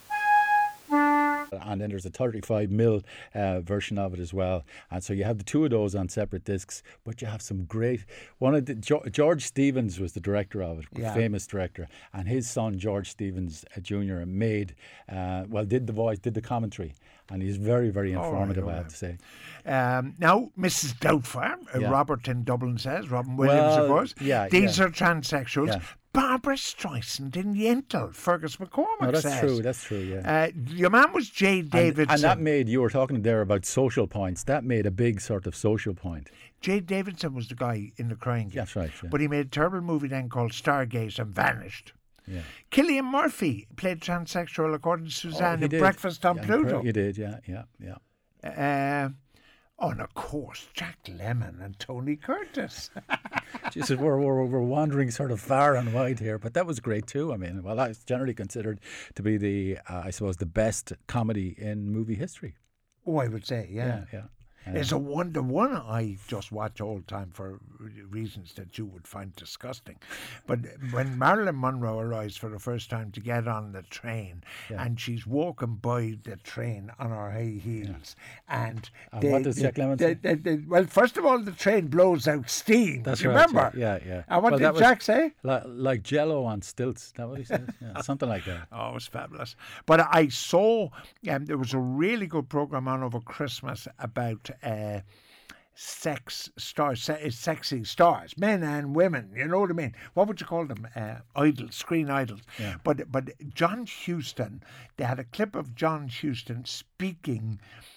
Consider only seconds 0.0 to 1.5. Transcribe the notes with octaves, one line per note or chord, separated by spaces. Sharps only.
G#5
D4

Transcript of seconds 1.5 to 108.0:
it, and then there's a 35 mil uh, version of it as well. And so you have the two of those on separate discs, but you have some great. One of the, George Stevens was the director of it, yeah. famous director, and his son, George Stevens uh, Jr., made, uh, well, did the voice, did the commentary. And he's very, very informative, right, I have to say. Um, now, Mrs. Doubtfire, uh, yeah. Robert in Dublin says, Robin Williams, well, of course. Yeah, These are transsexuals. Barbra Streisand in Yentl, Fergus McCormack no, that's says. true, that's true, yeah. Uh, your man was Jaye Davidson. And, and, that made, you were talking there about social points, that made a big sort of social point. Jaye Davidson was the guy in the crying game. That's right, yeah. But he made a terrible movie then called Stargate and vanished. Yeah. Cillian Murphy played transsexual according to Suzanne oh, in Breakfast on yeah, Pluto. You did, yeah, yeah, yeah. Uh, And of course, Jack Lemmon and Tony Curtis. Jesus, we're, we're, we're wandering sort of far and wide here, but that was great too. I mean, well, that's generally considered to be the, uh, I suppose, the best comedy in movie history. Oh, I would say, yeah. Yeah, yeah. It's a one the one I just watch all the time for reasons that you would find disgusting. But when Marilyn Monroe arrives for the first time to get on the train yeah. and she's walking by the train on her high heels yeah. and, and they, what does Jack Lemmon they, they, they, Well, first of all, the train blows out steam. That's you right. Remember? Yeah, yeah. And what well, did Jack say? Like, like Jello on stilts. Is that what he said? Yeah, something like that. Oh, it was fabulous. But I saw um, there was a really good program on over Christmas about uh, sex stars, se- sexy stars, men and women. You know what I mean? What would you call them? Uh, idols, screen idols. Yeah. But but John Huston, they had a clip of John Huston speaking